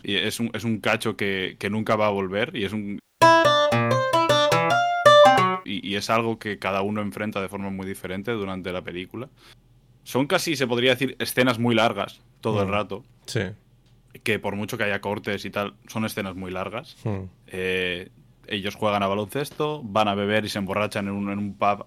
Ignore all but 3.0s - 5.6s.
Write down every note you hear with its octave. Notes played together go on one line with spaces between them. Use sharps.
E4
D4
A#2
C5
E4
D4
E3
F5
D5
C4
F#3